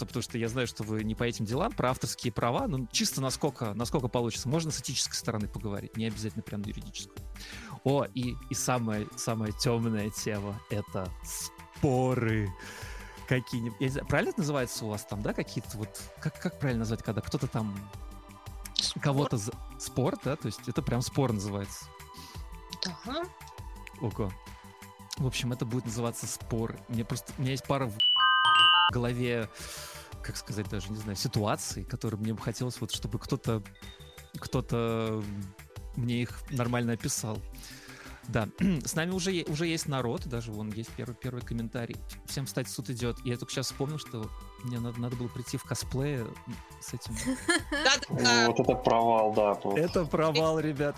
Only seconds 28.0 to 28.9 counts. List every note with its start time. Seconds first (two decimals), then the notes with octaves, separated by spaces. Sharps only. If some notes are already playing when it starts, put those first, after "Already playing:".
Already playing: F#7
28.16 C6 D#6 G6
28.45 A#5 D#6 G6 G7
28.55 F7
28.59 F#7
28.74 A5 F6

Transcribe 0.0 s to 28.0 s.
потому что я знаю, что вы не по этим делам, про авторские права, ну, чисто насколько, насколько получится. Можно с этической стороны поговорить, не обязательно прям юридическую. О, и, и самая, самая темная тема— это споры какие-нибудь. Правильно это называется у вас там, да, какие-то вот... Как, как правильно назвать, когда кто-то там... Кого-то... За... Спор, да? То есть это прям спор называется. Ага. Ого. В общем, это будет называться спор. Мне просто, у меня есть пара в